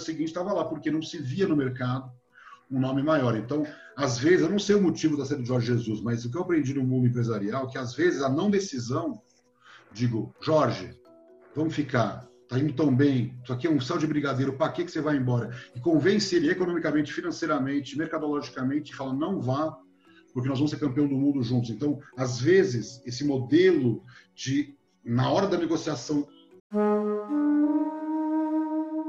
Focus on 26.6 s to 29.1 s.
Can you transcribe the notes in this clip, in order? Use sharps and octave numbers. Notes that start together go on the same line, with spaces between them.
G#3
D4
D#4